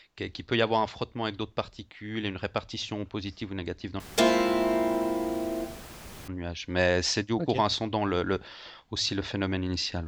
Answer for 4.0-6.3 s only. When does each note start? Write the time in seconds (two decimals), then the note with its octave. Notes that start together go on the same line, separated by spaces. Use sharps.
4.18 G#3 A#3 C4 E4 F4 E5